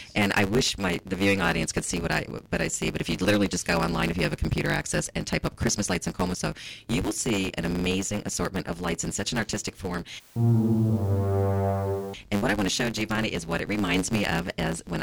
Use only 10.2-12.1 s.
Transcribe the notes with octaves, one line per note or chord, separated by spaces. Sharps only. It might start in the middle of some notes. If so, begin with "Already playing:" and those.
A#2
A2
A2
G2